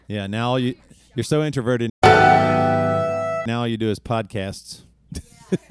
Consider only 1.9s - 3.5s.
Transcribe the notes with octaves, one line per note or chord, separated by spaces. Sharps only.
G#2 D#3 F#3 B3 F#4 G4 A4 E5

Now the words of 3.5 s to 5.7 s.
Now all you do is podcasts.